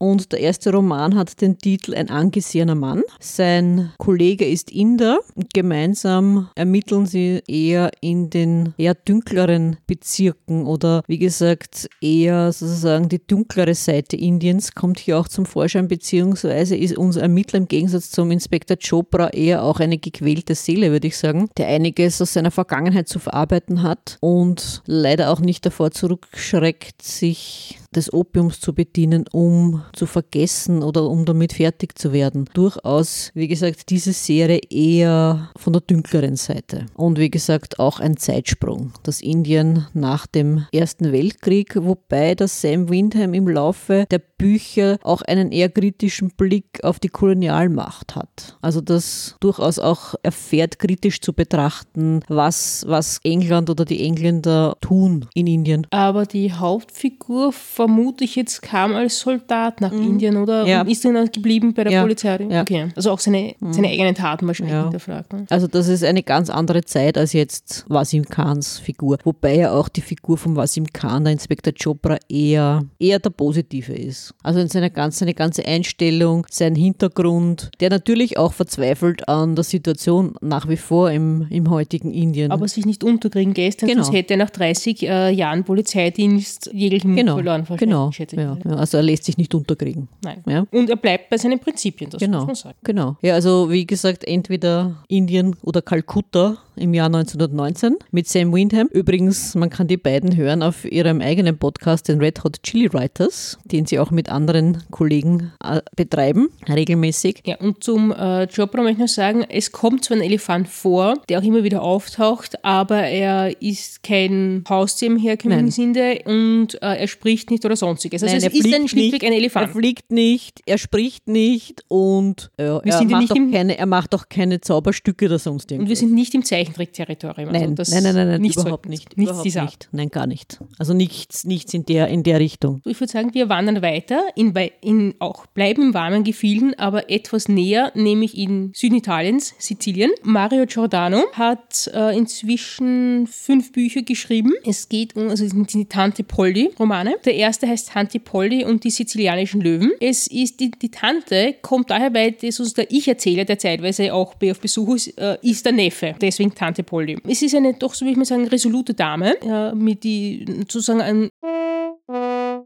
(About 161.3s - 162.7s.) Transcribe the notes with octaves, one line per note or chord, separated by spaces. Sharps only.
E4
B3